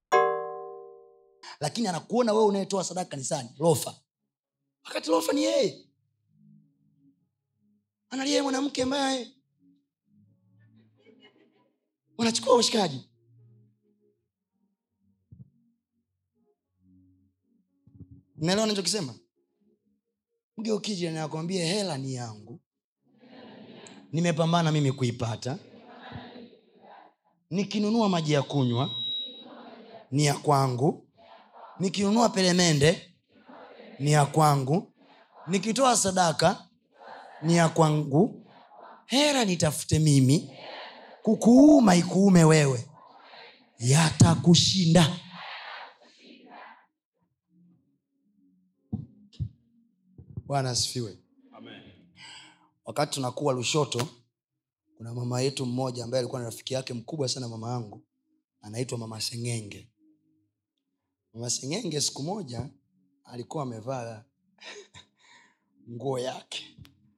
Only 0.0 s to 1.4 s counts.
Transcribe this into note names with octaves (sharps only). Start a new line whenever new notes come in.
G4 A#4 D5 F#5 C6 D#6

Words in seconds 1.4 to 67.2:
Lakini anakuona wewe unayetoa sadaka kanisani lofa wakati lofa ni yeye. Analia mwanamke ambaye wanachukua washikaji. Naelewa nachokisema mgeukija akwambia hela ni yangu. Nimepambana mimi kuipata. Nikinunua maji ya kunywa ni ya kwangu. Nikinunua pelemende ni ya kwangu. Nikitoa sadaka ni ya kwangu. Hera nitafute mimi. Kukuuma ikuume wewe. Yatakushinda. Bwana asifiwe. Wakati tunakuwa lushoto kuna mama yetu mmoja ambaye alikuwa na rafiki yake mkubwa sana mama yangu anaitwa mama sengenge. Mama sengenge siku moja alikuwa amevaa nguo yake.